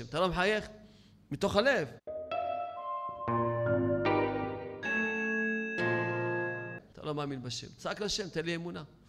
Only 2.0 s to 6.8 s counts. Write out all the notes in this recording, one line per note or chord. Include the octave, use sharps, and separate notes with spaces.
D#5
D5 E5 F5
C6
A#2 D5 C6
G#1 F4 F6
D#4 G4 A#4 B4
F#3 A3 C#4 G#6 E7
A#2 C#3 F3 G#3